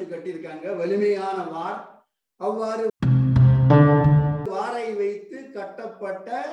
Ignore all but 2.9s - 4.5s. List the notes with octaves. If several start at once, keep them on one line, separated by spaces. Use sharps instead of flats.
C3
C3
D3
D3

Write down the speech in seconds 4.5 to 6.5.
வாரை வைத்து கட்டப்பட்ட